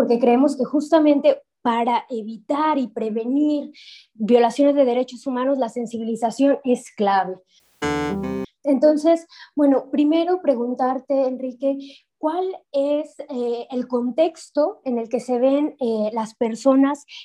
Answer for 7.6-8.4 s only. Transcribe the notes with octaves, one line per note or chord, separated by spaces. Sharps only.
E2 D3
G3
C3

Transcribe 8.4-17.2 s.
Entonces, bueno, primero preguntarte, Enrique, ¿cuál es eh, el contexto en el que se ven eh, las personas